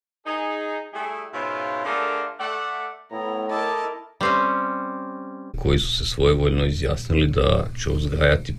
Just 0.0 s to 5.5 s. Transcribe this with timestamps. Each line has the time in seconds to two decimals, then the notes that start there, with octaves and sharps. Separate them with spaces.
0.26 D#4 G#4
0.92 G3 A3 E4 G#4
1.33 G#2 B2 C#4 E4 F4
1.84 D3 A3 F4 G#4 A#4 D5
2.40 A3 D5 F#5
3.12 A2 B3 E4 A#5
3.50 E4 A4 A#4 D#5 A5 D6
4.21 G3 C4 C#4